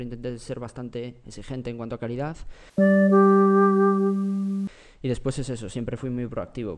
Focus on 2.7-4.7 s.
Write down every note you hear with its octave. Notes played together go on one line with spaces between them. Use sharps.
G3 D5
G4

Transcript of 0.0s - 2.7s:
intenté ser bastante exigente en cuanto a calidad.